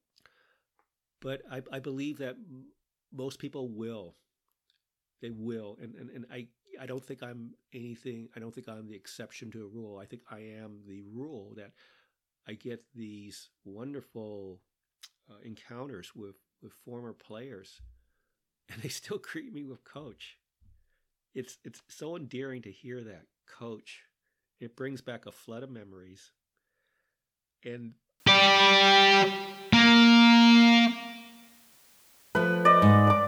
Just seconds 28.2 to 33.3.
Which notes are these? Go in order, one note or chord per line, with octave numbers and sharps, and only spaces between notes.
G4 D5
A#3
F3 A3 B4
D5 D#5
G#2
D5 D6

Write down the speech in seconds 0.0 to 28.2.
But I, I believe that most people will. They will. And, and, and I, I don't think I'm anything, I don't think I'm the exception to a rule. I think I am the rule that I get these wonderful uh, encounters with, with former players and they still greet me with coach. It's, it's so endearing to hear that coach. It brings back a flood of memories. And